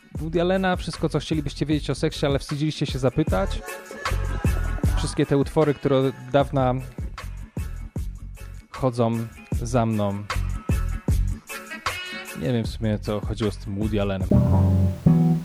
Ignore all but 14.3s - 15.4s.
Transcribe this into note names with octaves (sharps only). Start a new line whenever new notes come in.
E2 B2 G3
F#2 C#3 F3 G3
E3 F#3 B3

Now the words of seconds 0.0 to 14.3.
Woody Allena, wszystko co chcielibyście wiedzieć o seksie, ale wstydziliście się zapytać. Wszystkie te utwory, które od dawna chodzą za mną. Nie wiem w sumie co chodziło z tym Woody Allenem.